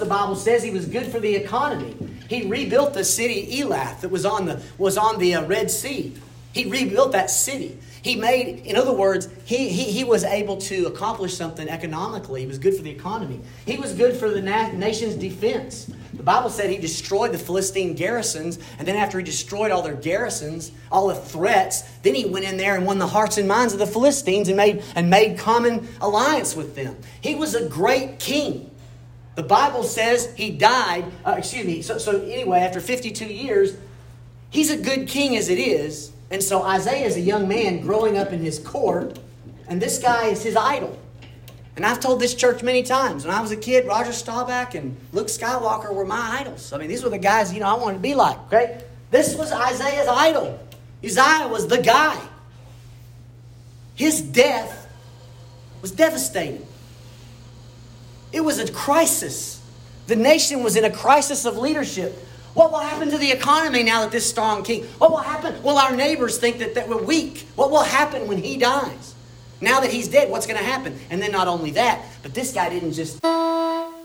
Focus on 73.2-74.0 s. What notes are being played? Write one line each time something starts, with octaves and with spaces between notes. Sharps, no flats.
E4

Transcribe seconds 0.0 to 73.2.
the Bible says he was good for the economy. He rebuilt the city Elath that was on the, was on the uh, Red Sea. He rebuilt that city. He made, in other words, he, he, he was able to accomplish something economically. He was good for the economy. He was good for the na- nation's defense. The Bible said he destroyed the Philistine garrisons, and then after he destroyed all their garrisons, all the threats, then he went in there and won the hearts and minds of the Philistines and made, and made common alliance with them. He was a great king. The Bible says he died, uh, excuse me, so, so anyway, after 52 years, he's a good king as it is, and so Isaiah is a young man growing up in his court, and this guy is his idol. And I've told this church many times. When I was a kid, Roger Staubach and Luke Skywalker were my idols. I mean, these were the guys, you know, I wanted to be like, okay? This was Isaiah's idol. Uzziah was the guy. His death was devastating. It was a crisis. The nation was in a crisis of leadership. What will happen to the economy now that this strong king? What will happen? Will our neighbors think that, that we're weak? What will happen when he dies? Now that he's dead, what's going to happen? And then not only that, but this guy didn't just